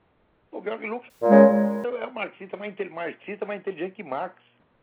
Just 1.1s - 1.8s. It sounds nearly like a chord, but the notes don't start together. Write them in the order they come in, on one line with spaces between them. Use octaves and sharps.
A#2 G#3 C#3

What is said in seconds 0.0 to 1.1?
o Georg Lucas